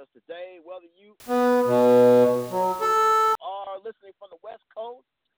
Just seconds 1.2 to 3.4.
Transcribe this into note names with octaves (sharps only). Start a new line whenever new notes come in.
B3
B2
F#3
A4